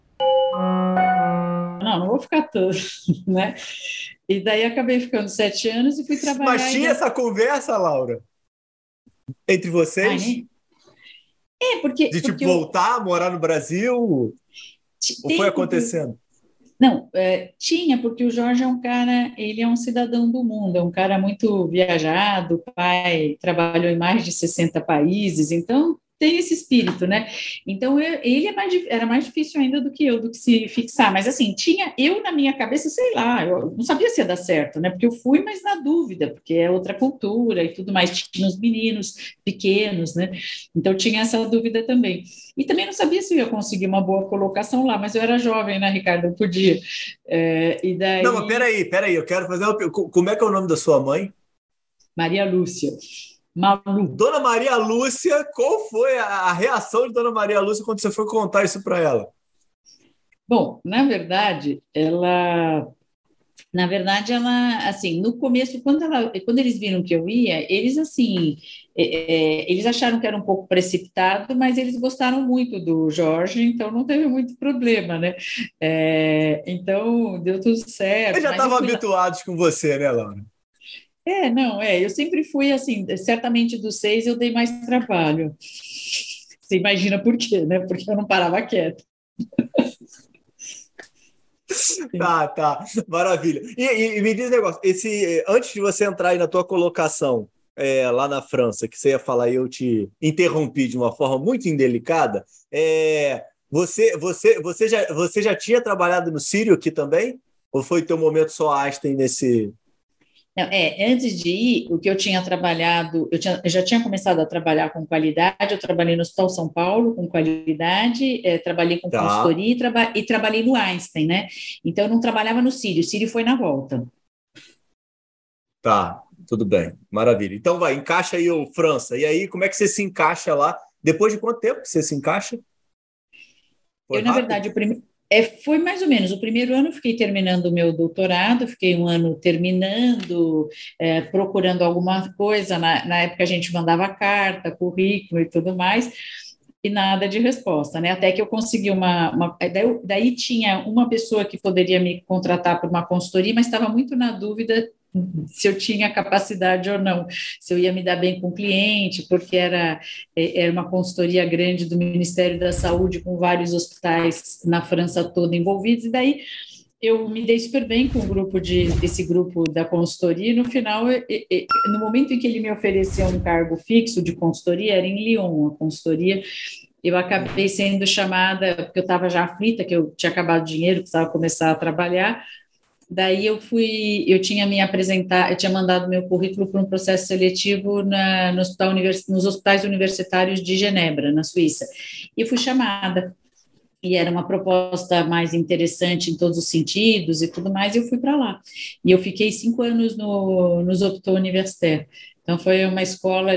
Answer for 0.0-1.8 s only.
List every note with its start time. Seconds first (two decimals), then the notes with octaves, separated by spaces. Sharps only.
0.20 C5 G#5 F#7
0.53 F#3 C6 D#6
0.97 F#5
1.13 F3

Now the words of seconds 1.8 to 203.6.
não, não vou ficar todo, né? E daí acabei ficando sete anos e fui trabalhar. Mas tinha essa conversa, Laura? Entre vocês? Ai, é, porque. De tipo, voltar, eu... morar no Brasil? Ou foi acontecendo? Não, é, tinha, porque o Jorge é um cara, ele é um cidadão do mundo, é um cara muito viajado, pai, trabalhou em mais de 60 países, então tem esse espírito, né? Então eu, ele é mais, era mais difícil ainda do que eu, do que se fixar. Mas assim, tinha eu na minha cabeça, sei lá, eu não sabia se ia dar certo, né? Porque eu fui, mas na dúvida, porque é outra cultura e tudo mais. Tinha os meninos pequenos, né? Então tinha essa dúvida também. E também não sabia se eu ia conseguir uma boa colocação lá, mas eu era jovem, né, Ricardo? Eu podia. É, e daí... Não, mas peraí, peraí, eu quero fazer uma... Como é que é o nome da sua mãe? Maria Lúcia. Malu. Dona Maria Lúcia, qual foi a reação de Dona Maria Lúcia quando você foi contar isso para ela? Bom, na verdade, ela na verdade, ela, assim, no começo, quando, ela, quando eles viram que eu ia, eles, assim, é, é, eles acharam que era um pouco precipitado, mas eles gostaram muito do Jorge, então não teve muito problema, né? É, então, deu tudo certo. Eles já estavam habituados com você, né, Laura? É, não, é. Eu sempre fui assim, certamente dos seis eu dei mais trabalho. Você imagina por quê, né? Porque eu não parava quieto. Tá, tá, maravilha. E, e, e, me diz um negócio, esse, antes de você entrar aí na tua colocação é, lá na França, que você ia falar e eu te interrompi de uma forma muito indelicada, é, você, você, você, já, você já tinha trabalhado no Sírio aqui também? Ou foi teu momento só Einstein nesse, não, é, antes de ir, o que eu tinha trabalhado, eu, tinha, eu, já tinha começado a trabalhar com qualidade, eu trabalhei no Hospital São Paulo com qualidade, é, trabalhei com tá. consultoria e, traba, e, trabalhei no Einstein, né? Então, eu não trabalhava no Sírio, o Sírio foi na volta. Tá, tudo bem, maravilha. Então, vai, encaixa aí o França. E aí, como é que você se encaixa lá? Depois de quanto tempo você se encaixa? Foi eu, rápido? na verdade, o primeiro é, foi mais ou menos. O primeiro ano eu fiquei terminando o meu doutorado, fiquei um ano terminando, é, procurando alguma coisa. Na, na época a gente mandava carta, currículo e tudo mais, e nada de resposta, né? Até que eu consegui uma. uma daí, daí tinha uma pessoa que poderia me contratar para uma consultoria, mas estava muito na dúvida se eu tinha capacidade ou não, se eu ia me dar bem com o cliente, porque era, é, era uma consultoria grande do Ministério da Saúde, com vários hospitais na França toda envolvidos, e daí eu me dei super bem com o grupo de esse grupo da consultoria, e no final, no momento em que ele me ofereceu um cargo fixo de consultoria, era em Lyon, a consultoria, eu acabei sendo chamada, porque eu estava já aflita, que eu tinha acabado o dinheiro, precisava começar a trabalhar, Daí eu fui, eu tinha me apresentar, eu tinha mandado meu currículo para um processo seletivo na, no hospital univers, nos hospitais universitários de Genebra, na Suíça, e fui chamada. E era uma proposta mais interessante em todos os sentidos e tudo mais, e eu fui para lá. E eu fiquei cinco anos no, nos hôpitaux universitaires. Então foi uma escola